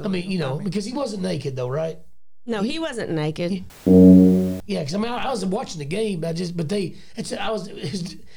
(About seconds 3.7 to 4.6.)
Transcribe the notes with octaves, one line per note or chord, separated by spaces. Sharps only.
F#2